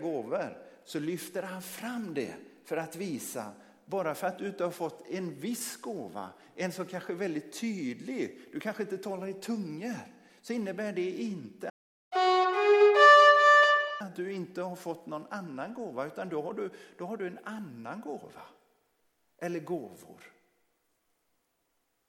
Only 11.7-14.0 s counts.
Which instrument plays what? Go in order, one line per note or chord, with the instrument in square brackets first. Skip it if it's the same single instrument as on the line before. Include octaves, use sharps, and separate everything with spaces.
[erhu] F#4
G#4
D5
D5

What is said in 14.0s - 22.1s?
att du inte har fått någon annan gåva, utan då har du, då har du en annan gåva eller gåvor.